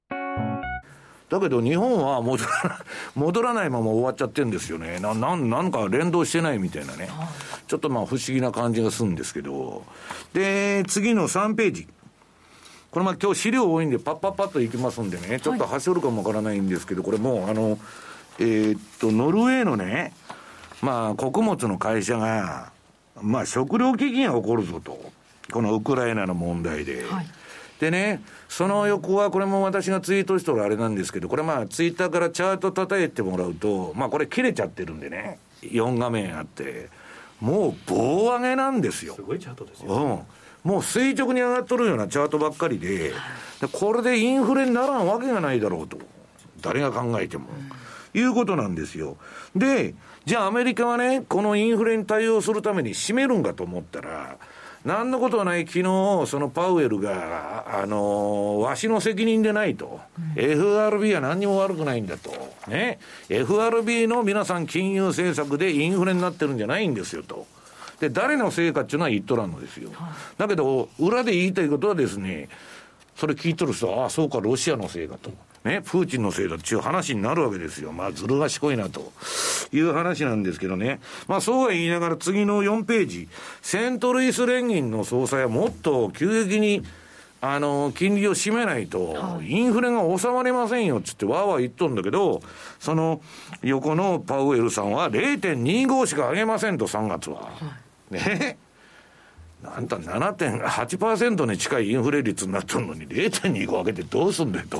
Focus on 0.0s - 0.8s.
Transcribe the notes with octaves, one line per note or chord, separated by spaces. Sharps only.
C#4 F#4
G#2 B2 A3
B1 F#5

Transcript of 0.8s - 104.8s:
だけど日本は戻らない、戻らないまま終わっちゃってるんですよね。な、なん、なんか連動してないみたいなね。ちょっとまあ不思議な感じがするんですけど。で、次の3ページ。これまあ今日資料多いんで、パッパッパッといきますんでね、ちょっと走るかもわからないんですけど、これもう、あの、えー、っと、ノルウェーのね、まあ、穀物の会社が、まあ、食料危機が起こるぞと。このウクライナの問題で。はい、でね、その横は、これも私がツイートしたらあれなんですけど、これまあ、ツイッターからチャート叩いてもらうと、まあ、これ切れちゃってるんでね、4画面あって、もう棒上げなんですよ。すごいチャートですよ、ね。うん。もう垂直に上がっとるようなチャートばっかりで、でこれでインフレにならんわけがないだろうと。誰が考えても。いうことなんですよ。で、じゃあアメリカはね、このインフレに対応するために締めるんかと思ったら、なんのことはない昨日、そのパウエルが、あのわしの責任でないと。うん、FRB は何にも悪くないんだと。ね。FRB の皆さん金融政策でインフレになってるんじゃないんですよと。で、誰のせいかっていうのは言っとらんのですよ。だけど、裏で言いたいことはですね、それ聞いとる人は、ああ、そうか、ロシアのせいかと。ね、プーチンのせいだっていう話になるわけですよ。まあ、ずる賢いなと。いう話なんですけどね。まあ、そうは言いながら次の4ページ。セントルイス連銀の総裁はもっと急激に、あの、金利を締めないと、インフレが収まりませんよ、つってわーわー言っとんだけど、その 横のパウエルさんは0.25しか上げませんと、3月は。はいね。なんと7.8%に近いインフレ率になってるのに、0.25上げてどうすんだよと。